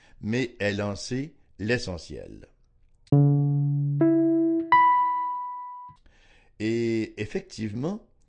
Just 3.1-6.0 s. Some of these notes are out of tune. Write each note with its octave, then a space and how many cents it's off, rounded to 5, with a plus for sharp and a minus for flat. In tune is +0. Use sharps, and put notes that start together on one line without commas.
D3 -45
E4 +0
B5 +0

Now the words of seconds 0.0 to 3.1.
mais elle en sait l'essentiel.